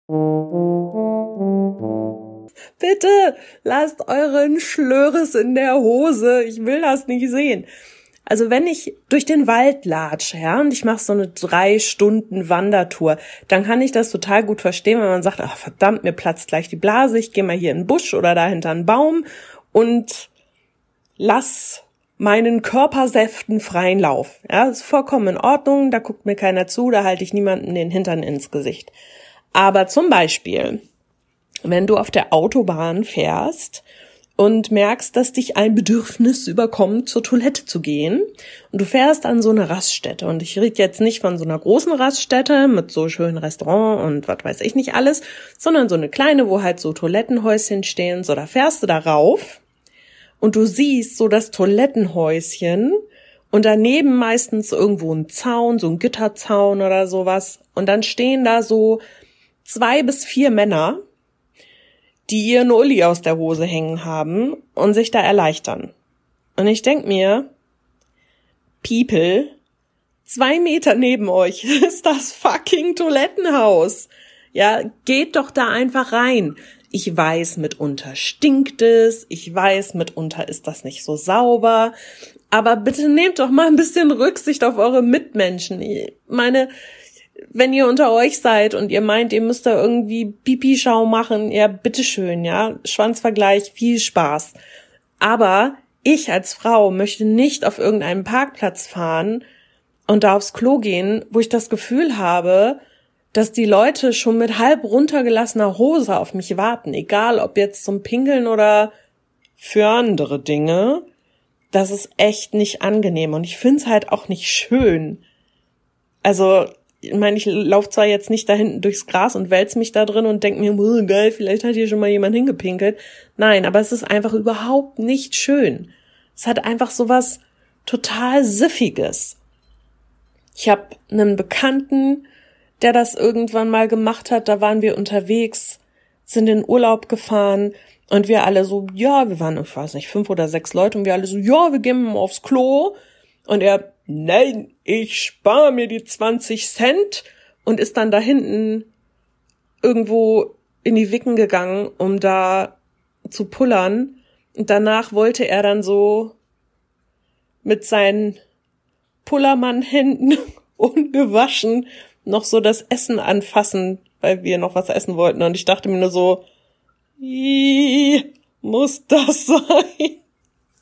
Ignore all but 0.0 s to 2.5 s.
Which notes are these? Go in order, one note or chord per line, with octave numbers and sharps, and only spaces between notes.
D#3
F3
A3
G3
A2